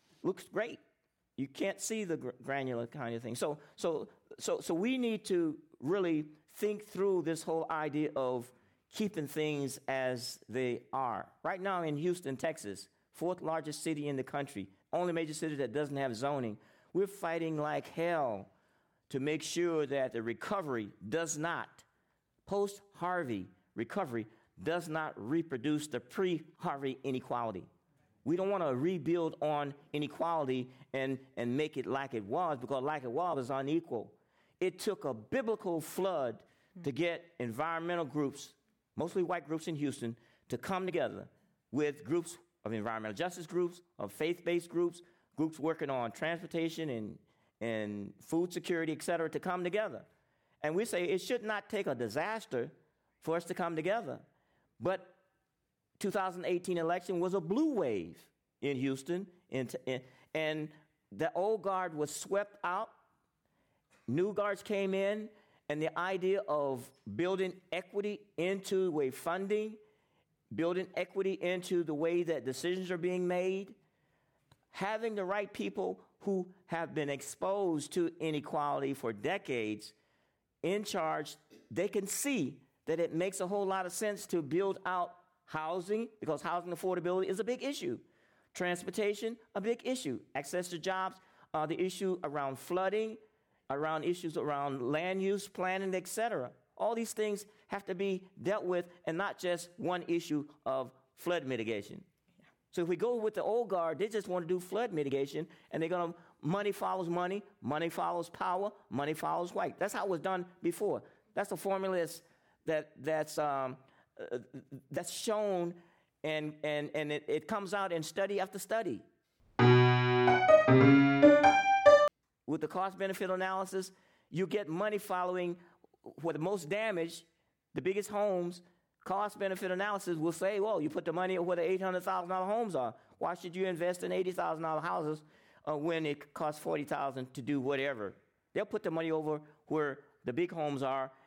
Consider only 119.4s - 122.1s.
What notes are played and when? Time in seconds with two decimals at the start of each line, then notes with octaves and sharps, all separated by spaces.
119.59 B2
120.27 F#5
120.48 D#5
120.68 C3
120.81 C#3
121.22 D4
121.43 G5
121.86 D5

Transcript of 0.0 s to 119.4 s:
Looks great. You can't see the gr- granular kind of thing. So, so, so, so we need to really think through this whole idea of keeping things as they are. Right now in Houston, Texas, fourth largest city in the country, only major city that doesn't have zoning, we're fighting like hell to make sure that the recovery does not, post Harvey recovery, does not reproduce the pre Harvey inequality. We don't want to rebuild on inequality and, and make it like it was because, like it was, is unequal. It took a biblical flood to get environmental groups, mostly white groups in Houston, to come together with groups of environmental justice groups, of faith based groups, groups working on transportation and and food security, et cetera, to come together. And we say it should not take a disaster for us to come together. But 2018 election was a blue wave in Houston, and the old guard was swept out. New guards came in, and the idea of building equity into the way funding, building equity into the way that decisions are being made, having the right people who have been exposed to inequality for decades in charge, they can see that it makes a whole lot of sense to build out housing because housing affordability is a big issue. Transportation, a big issue. Access to jobs, uh, the issue around flooding, around issues around land use planning, etc. All these things have to be dealt with and not just one issue of flood mitigation. So if we go with the old guard, they just want to do flood mitigation, and they're going to money follows money, money follows power, money follows white. That's how it was done before. That's the formula that's, that, that's, um, uh, that's shown, and, and, and it, it comes out in study after study.